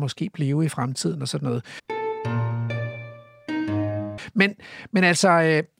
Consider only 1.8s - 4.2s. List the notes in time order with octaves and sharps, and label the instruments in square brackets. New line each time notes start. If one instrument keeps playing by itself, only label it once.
[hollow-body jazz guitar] A4
A#2
D5
D#4
G#2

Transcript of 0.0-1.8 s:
måske blive i fremtiden og sådan noget.